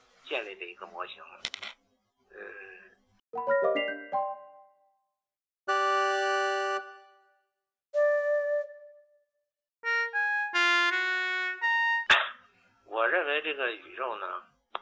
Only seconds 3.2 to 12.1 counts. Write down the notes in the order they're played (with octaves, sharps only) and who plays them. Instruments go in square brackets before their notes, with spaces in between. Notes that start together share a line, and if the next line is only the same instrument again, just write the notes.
[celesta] A#4 F#5 B5
C#5 B5 F6 A#6
G4 A#4 C5 D#5 F5 D6
D4 D5 B6 C7 F7
G6
D5 G5 C6
[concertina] G4 D5 F#6
[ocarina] D5
[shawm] A#4
G#5
F4
F#4
A#5